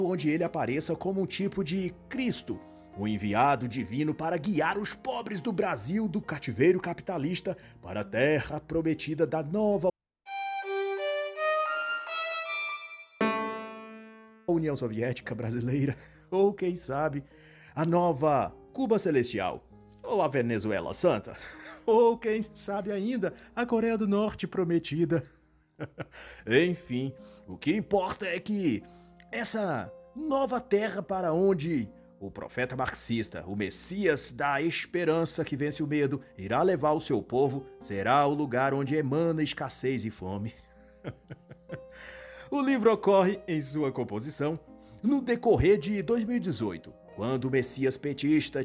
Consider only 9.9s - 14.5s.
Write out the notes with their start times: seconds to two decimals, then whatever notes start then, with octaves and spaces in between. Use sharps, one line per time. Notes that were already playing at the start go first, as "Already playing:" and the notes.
10.28 G5
10.64 G4
10.99 D5
11.37 D#5
11.67 F6
12.09 E5
12.46 D6
13.21 A3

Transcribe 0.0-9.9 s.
onde ele apareça como um tipo de Cristo, o enviado divino para guiar os pobres do Brasil do cativeiro capitalista para a terra prometida da nova